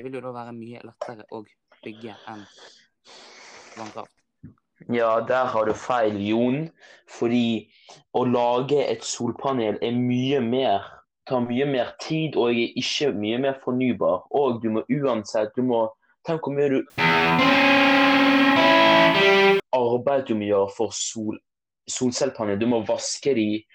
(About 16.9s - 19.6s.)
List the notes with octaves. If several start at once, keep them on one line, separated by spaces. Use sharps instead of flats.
E2
C4 C#4
C#4 E4
G3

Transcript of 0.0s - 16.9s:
vil jo da være mye lettere å bygge enn vannkraft. Ja, der har du feil, Jon. Fordi å lage et solpanel er mye mer, tar mye mer tid og er ikke mye mer fornybar. Og du må uansett du må, Tenk hvor mye du,